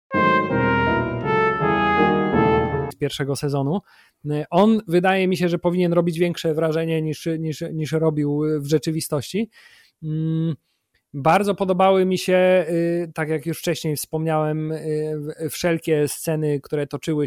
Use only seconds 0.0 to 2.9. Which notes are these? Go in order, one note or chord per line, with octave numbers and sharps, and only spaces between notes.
G#2 D#3 F#3 A3 C5
E1 E2 B2 G3 C4 A#4
B1 A#2 F#3 B3 E4
C#2 C#3 F#3 A4
E2 C#3 E3 G3 G#4
D#3 G3 A#3 D#4 F#4
E1 D#2 C#3 E3 A3 A4
C#3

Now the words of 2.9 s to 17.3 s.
z pierwszego sezonu. Y, on wydaje mi się, że powinien robić większe wrażenie niż, niż, niż robił w rzeczywistości. Bardzo podobały mi się, y, tak jak już wcześniej wspomniałem, y, wszelkie sceny, które toczyły